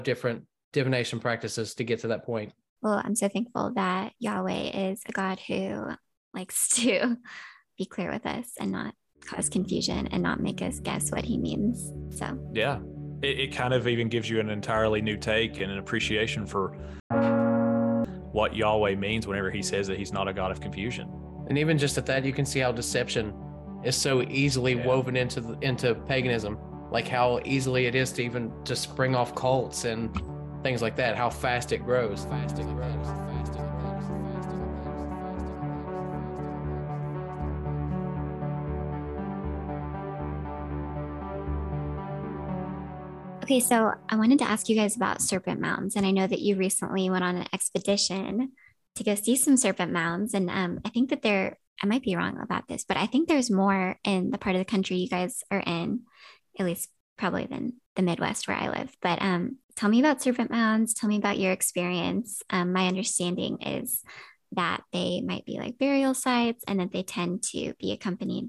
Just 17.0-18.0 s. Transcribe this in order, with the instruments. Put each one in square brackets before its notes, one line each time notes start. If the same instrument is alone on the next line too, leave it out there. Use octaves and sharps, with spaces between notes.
[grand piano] A#2 A#3 C#4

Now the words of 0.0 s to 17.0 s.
different divination practices to get to that point. Well, I'm so thankful that Yahweh is a God who likes to be clear with us and not cause confusion and not make us guess what he means. So, Yeah. It, it kind of even gives you an entirely new take and an appreciation for